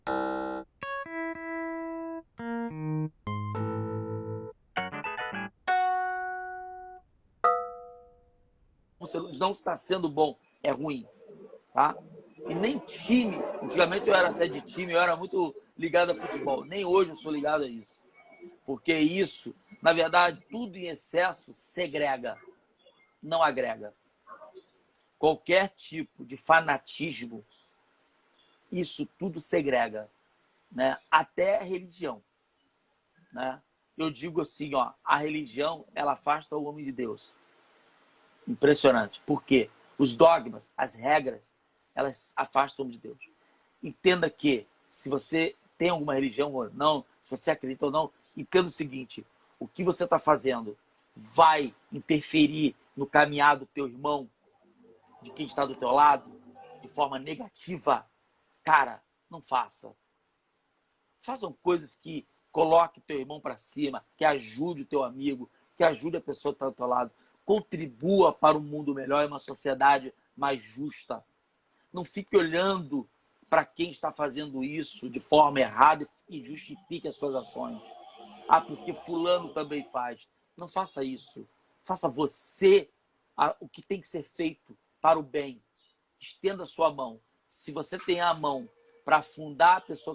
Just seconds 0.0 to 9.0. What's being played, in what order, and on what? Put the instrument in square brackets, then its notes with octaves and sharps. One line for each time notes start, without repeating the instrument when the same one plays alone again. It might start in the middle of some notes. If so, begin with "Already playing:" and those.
[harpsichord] C2
[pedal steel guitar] C#5
E4
E4
A#3
D#3
[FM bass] G#2 [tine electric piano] C6
[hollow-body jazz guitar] A2 E3 [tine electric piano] A4 B4
[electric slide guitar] F#2 F#3 A#4 C#5 F#5
D3 F#3 G#3 D4
A3 G#4 B4 A5
A4 B4 D5 D#5 F#5 A5
A2 G3 D4 F#5 G#5
[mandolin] F#4 F#5
[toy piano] B4 F5 D#6 E6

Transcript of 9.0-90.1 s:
você não está sendo bom, é ruim. Tá? E nem time, antigamente eu era até de time, eu era muito ligado a futebol. Nem hoje eu sou ligado a isso. Porque isso, na verdade, tudo em excesso segrega, não agrega. Qualquer tipo de fanatismo, isso tudo segrega. Né? Até a religião né? Eu digo assim, ó, a religião ela afasta o homem de Deus. Impressionante. Por quê? Os dogmas, as regras, elas afastam o homem de Deus. Entenda que se você tem alguma religião ou não, se você acredita ou não, entenda o seguinte: o que você está fazendo vai interferir no caminhar do teu irmão, de quem está do teu lado, de forma negativa. Cara, não faça. Façam coisas que Coloque teu irmão para cima, que ajude o teu amigo, que ajude a pessoa que está do teu lado. Contribua para um mundo melhor e uma sociedade mais justa. Não fique olhando para quem está fazendo isso de forma errada e justifique as suas ações. Ah, porque fulano também faz. Não faça isso. Faça você o que tem que ser feito para o bem. Estenda a sua mão. Se você tem a mão para afundar a pessoa